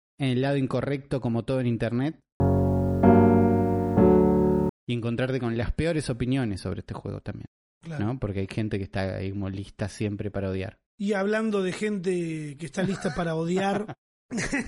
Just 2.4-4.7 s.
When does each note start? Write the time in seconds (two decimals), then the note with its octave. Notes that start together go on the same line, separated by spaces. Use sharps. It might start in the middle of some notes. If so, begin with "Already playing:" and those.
Already playing: F#1 F#2 C#3
3.03 G2 F#3 A#3
3.97 D2 D3 F#3